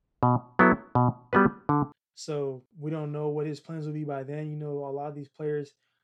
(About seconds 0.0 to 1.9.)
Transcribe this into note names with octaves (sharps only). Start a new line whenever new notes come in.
B2
F#3 B3 E4 A4
B2
G3 B3 F#4 B4
D3